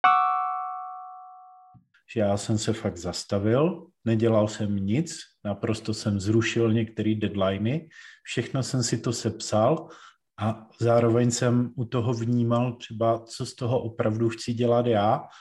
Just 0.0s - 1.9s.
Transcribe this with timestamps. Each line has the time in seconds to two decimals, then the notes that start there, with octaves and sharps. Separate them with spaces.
0.04 F#5 C#6 D6 E6